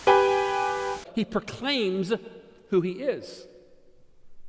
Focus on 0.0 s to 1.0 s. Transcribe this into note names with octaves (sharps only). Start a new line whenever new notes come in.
G4 B4 G5 G#5